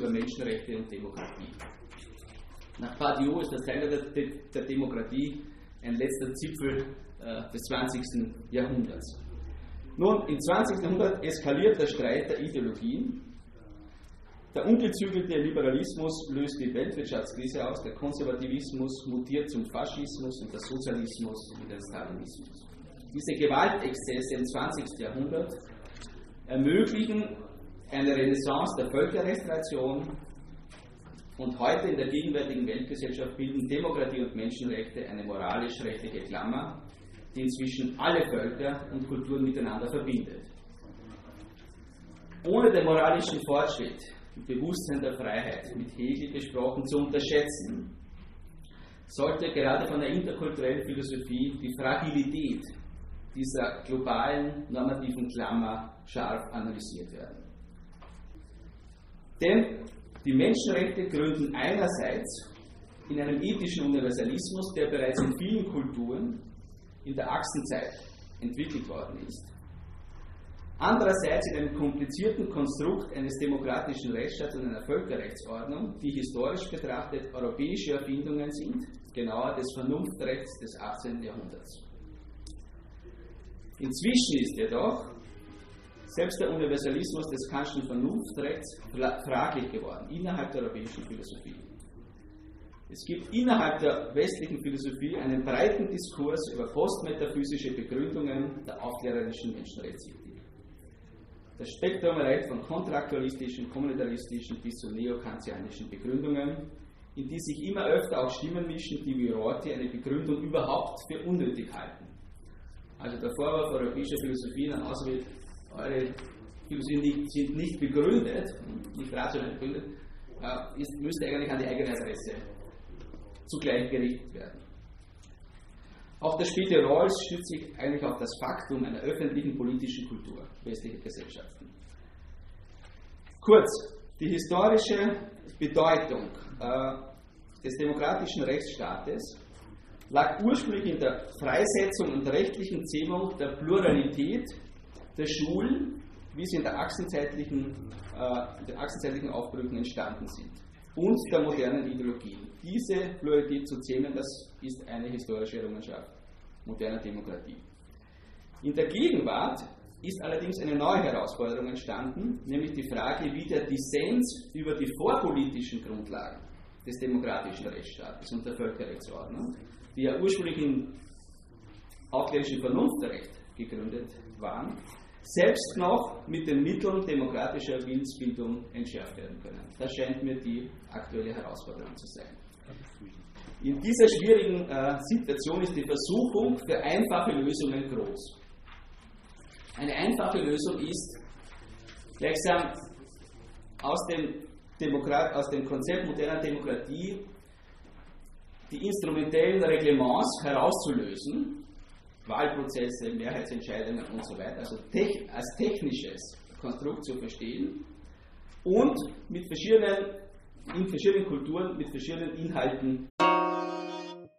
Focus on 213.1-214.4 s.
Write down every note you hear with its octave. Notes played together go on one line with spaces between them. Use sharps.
F3 D#4 F#4 C#5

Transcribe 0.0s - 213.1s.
über Menschenrechte und Demokratie. Nach Badiou ist das Teil der, der Demokratie ein letzter Zipfel äh, des 20. Jahrhunderts. Nun, im 20. Jahrhundert eskaliert der Streit der Ideologien. Der ungezügelte Liberalismus löst die Weltwirtschaftskrise aus, der Konservativismus mutiert zum Faschismus und der Sozialismus in den Stalinismus. Diese Gewaltexzesse im 20. Jahrhundert ermöglichen eine Renaissance der Völkerrestauration und heute in der gegenwärtigen Weltgesellschaft bilden Demokratie und Menschenrechte eine moralisch-rechtliche Klammer, die inzwischen alle Völker und Kulturen miteinander verbindet. Ohne den moralischen Fortschritt und Bewusstsein der Freiheit, mit Hegel gesprochen, zu unterschätzen, sollte gerade von der interkulturellen Philosophie die Fragilität dieser globalen normativen Klammer scharf analysiert werden. Denn die Menschenrechte gründen einerseits in einem ethischen Universalismus, der bereits in vielen Kulturen in der Achsenzeit entwickelt worden ist. Andererseits in einem komplizierten Konstrukt eines demokratischen Rechtsstaats und einer Völkerrechtsordnung, die historisch betrachtet europäische Erfindungen sind, genauer des Vernunftrechts des 18. Jahrhunderts. Inzwischen ist jedoch selbst der Universalismus des Kantschen Vernunftrechts fraglich geworden innerhalb der europäischen Philosophie. Es gibt innerhalb der westlichen Philosophie einen breiten Diskurs über postmetaphysische Begründungen der aufklärerischen Menschenrechtsethik. Das Spektrum reicht von kontraktualistischen, kommunitaristischen bis zu neokantianischen Begründungen, in die sich immer öfter auch Stimmen mischen, die wie Rorty eine Begründung überhaupt für unnötig halten. Also der Vorwurf europäischer Philosophie dann auswählt, eure Philosophien sind nicht begründet, nicht rational begründet, äh, ist, müsste eigentlich an die eigene Adresse zugleich gerichtet werden. Auch der späte Rawls stützt sich eigentlich auf das Faktum einer öffentlichen politischen Kultur westlicher Gesellschaften. Kurz, die historische Bedeutung äh, des demokratischen Rechtsstaates lag ursprünglich in der Freisetzung und rechtlichen Zähmung der Pluralität der Schulen, wie sie in der achsenzeitlichen, äh, den achsenzeitlichen Aufbrüchen entstanden sind und der modernen Ideologien. Diese Pluralität zu zähmen, das ist eine historische Errungenschaft moderner Demokratie. In der Gegenwart ist allerdings eine neue Herausforderung entstanden, nämlich die Frage, wie der Dissens über die vorpolitischen Grundlagen des demokratischen Rechtsstaates und der Völkerrechtsordnung, die ja ursprünglich im aufklärischen Vernunftrecht gegründet waren, selbst noch mit den Mitteln demokratischer Willensbildung entschärft werden können. Das scheint mir die aktuelle Herausforderung zu sein. In dieser schwierigen äh, Situation ist die Versuchung für einfache Lösungen groß. Eine einfache Lösung ist gleichsam aus dem, Demokrat, aus dem Konzept moderner Demokratie die instrumentellen Reglements herauszulösen Wahlprozesse, Mehrheitsentscheidungen und so weiter, also als technisches Konstrukt zu verstehen und mit verschiedenen, in verschiedenen Kulturen mit verschiedenen Inhalten